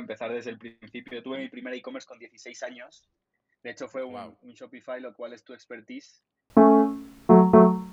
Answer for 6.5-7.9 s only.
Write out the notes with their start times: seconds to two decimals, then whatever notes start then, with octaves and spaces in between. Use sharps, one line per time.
6.56 A3 C#4
7.29 F#3 A3
7.53 F#3 A3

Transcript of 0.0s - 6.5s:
Empezar desde el principio. Yo tuve mi primer e-commerce con 16 años. De hecho, fue un, Shopify, lo cual es tu expertise,